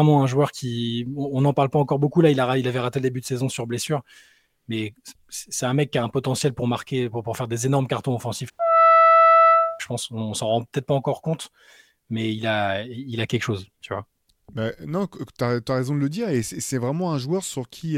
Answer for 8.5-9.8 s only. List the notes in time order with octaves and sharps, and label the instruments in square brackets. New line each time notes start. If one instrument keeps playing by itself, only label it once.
[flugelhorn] E5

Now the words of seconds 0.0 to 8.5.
un joueur qui, on n'en parle pas encore beaucoup là. Il, a, il avait raté le début de saison sur blessure, mais c'est un mec qui a un potentiel pour marquer, pour, faire des énormes cartons offensifs.